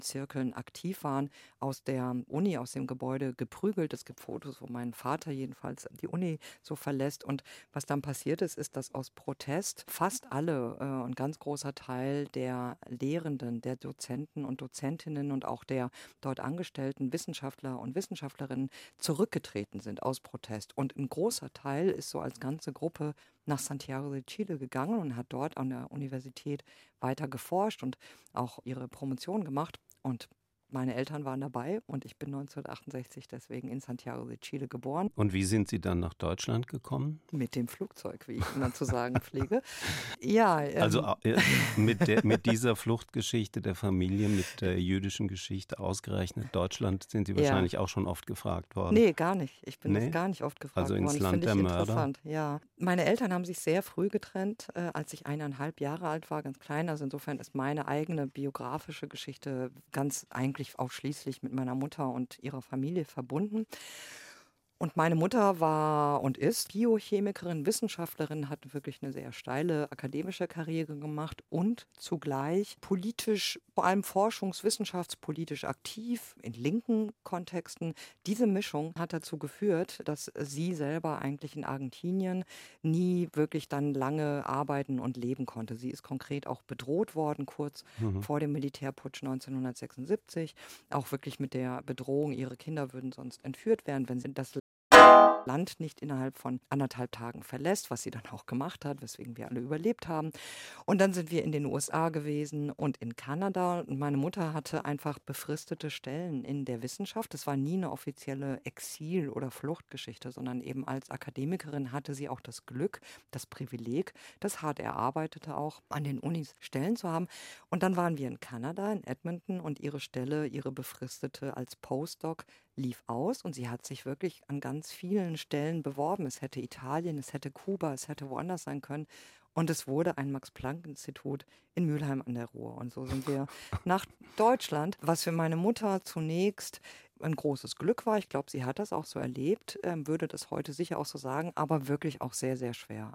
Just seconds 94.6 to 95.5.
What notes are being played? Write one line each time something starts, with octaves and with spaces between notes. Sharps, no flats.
G#3 B3 E4 G4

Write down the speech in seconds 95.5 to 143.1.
Land nicht innerhalb von anderthalb Tagen verlässt, was sie dann auch gemacht hat, weswegen wir alle überlebt haben. Und dann sind wir in den USA gewesen und in Kanada. Und meine Mutter hatte einfach befristete Stellen in der Wissenschaft. Das war nie eine offizielle Exil- oder Fluchtgeschichte, sondern eben als Akademikerin hatte sie auch das Glück, das Privileg, das hart erarbeitete auch, an den Unis Stellen zu haben. Und dann waren wir in Kanada, in Edmonton und ihre Stelle, ihre befristete als Postdoc lief aus und sie hat sich wirklich an ganz vielen Stellen beworben. Es hätte Italien, es hätte Kuba, es hätte woanders sein können. Und es wurde ein Max-Planck-Institut in Mülheim an der Ruhr. Und so sind wir nach Deutschland, was für meine Mutter zunächst ein großes Glück war. Ich glaube, sie hat das auch so erlebt, ähm, würde das heute sicher auch so sagen, aber wirklich auch sehr, sehr schwer.